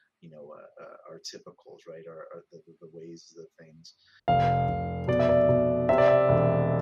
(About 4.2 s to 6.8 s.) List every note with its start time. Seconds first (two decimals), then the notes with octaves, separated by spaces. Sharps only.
4.28 F1 F5
4.69 F1
5.08 B2 D5
5.19 E5
5.29 D5
5.49 B2
5.89 C3 E5
5.98 D5
6.08 E5
6.29 E1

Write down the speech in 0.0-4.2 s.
you know, uh, uh, our typicals, right? Our, our the, the ways, the things.